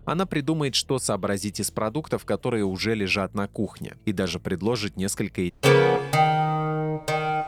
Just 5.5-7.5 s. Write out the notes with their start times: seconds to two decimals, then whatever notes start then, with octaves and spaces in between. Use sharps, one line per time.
5.63 C#3 F3 A#3 B3
6.13 D#3
7.08 D#3